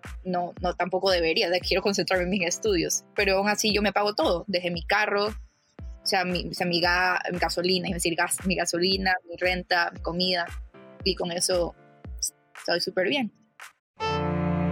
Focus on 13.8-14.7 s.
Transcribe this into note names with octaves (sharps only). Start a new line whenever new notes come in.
F2 D3 F3 A4